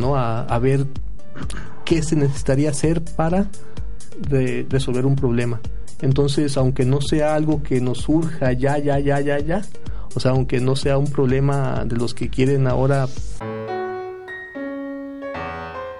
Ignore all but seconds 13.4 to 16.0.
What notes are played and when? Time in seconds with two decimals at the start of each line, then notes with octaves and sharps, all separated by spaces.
13.41 A2
13.68 F#4
14.28 A#6
14.55 C#4
15.22 C#5
15.34 E2
15.74 C5